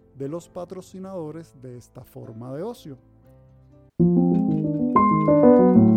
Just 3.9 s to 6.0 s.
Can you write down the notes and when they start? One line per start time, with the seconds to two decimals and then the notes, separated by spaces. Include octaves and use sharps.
3.99 F3
4.16 C4
4.31 G#3
4.48 D#3
4.64 D4
4.79 B3
4.95 G#3 C6
5.11 D#3
5.28 D4
5.43 B3
5.59 F#3
5.75 A2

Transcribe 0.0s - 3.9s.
de los patrocinadores de esta forma de ocio.